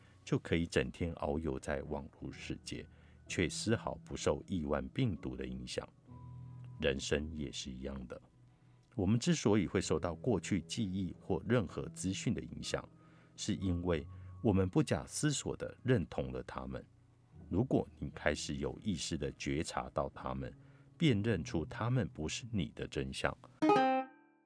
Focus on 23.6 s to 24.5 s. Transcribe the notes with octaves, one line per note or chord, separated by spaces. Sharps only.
D#4
G#4
C4